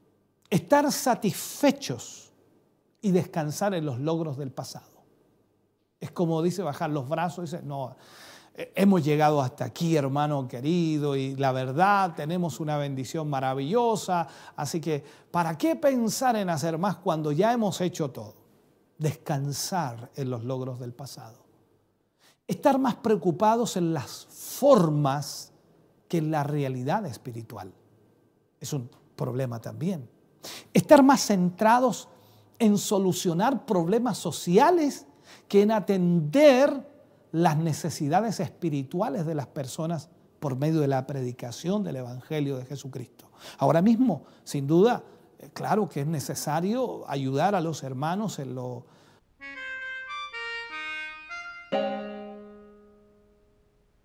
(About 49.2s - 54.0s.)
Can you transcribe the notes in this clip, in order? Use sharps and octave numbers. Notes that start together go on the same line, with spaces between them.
C#4
C5
C5
D6
A#4
D#4
F5
G#3 C#5 D#5 G5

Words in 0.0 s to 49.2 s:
Estar satisfechos y descansar en los logros del pasado. Es como dice bajar los brazos dice, no, eh, hemos llegado hasta aquí, hermano querido, y la verdad tenemos una bendición maravillosa. Así que, ¿para qué pensar en hacer más cuando ya hemos hecho todo? Descansar en los logros del pasado. Estar más preocupados en las formas que en la realidad espiritual. Es un problema también. Estar más centrados en solucionar problemas sociales que en atender las necesidades espirituales de las personas por medio de la predicación del Evangelio de Jesucristo. Ahora mismo, sin duda, eh, claro que es necesario ayudar a los hermanos en lo